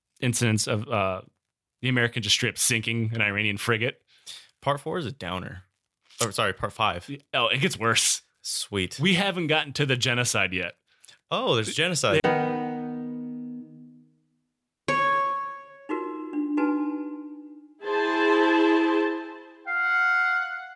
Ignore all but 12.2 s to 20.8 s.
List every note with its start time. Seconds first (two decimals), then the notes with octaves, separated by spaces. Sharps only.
12.24 D#3 B3
14.88 C#5
15.89 D#4 F4 F#4 A#4
16.33 D4
16.57 D#4 F#4 B4 G#5 A5
17.84 E4 G#4 C5 A5
19.67 F5 F#5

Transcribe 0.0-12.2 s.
incidence of uh, the American just straight up sinking an Iranian frigate. Part four is a downer. Oh, sorry, part five. Oh, it gets worse. Sweet. We haven't gotten to the genocide yet. Oh, there's genocide.